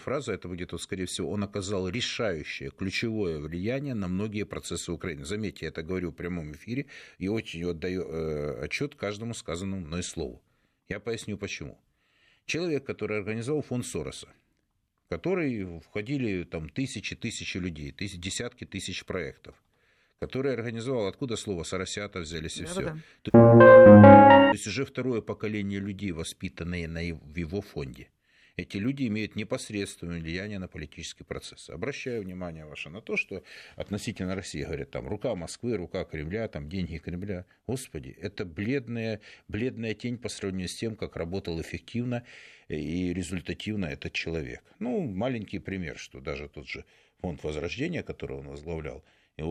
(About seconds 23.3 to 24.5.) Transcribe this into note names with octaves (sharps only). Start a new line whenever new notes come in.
A#2
C5
G#2
C#4
A#5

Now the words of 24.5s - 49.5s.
есть уже второе поколение людей, воспитанные на, в его фонде. Эти люди имеют непосредственное влияние на политический процесс. Обращаю внимание ваше на то, что относительно России говорят, там, рука Москвы, рука Кремля, там, деньги Кремля. Господи, это бледная, бледная тень по сравнению с тем, как работал эффективно и результативно этот человек. Ну, маленький пример, что даже тот же фонд Возрождения, который он возглавлял, его